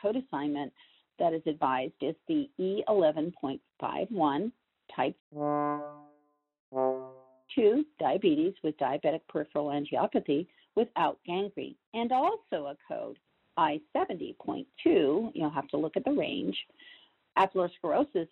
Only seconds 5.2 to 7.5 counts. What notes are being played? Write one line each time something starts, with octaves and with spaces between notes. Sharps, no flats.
D3
C3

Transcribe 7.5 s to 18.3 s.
2 diabetes with diabetic peripheral angiopathy without gangrene, and also a code I70.2, you'll have to look at the range, atherosclerosis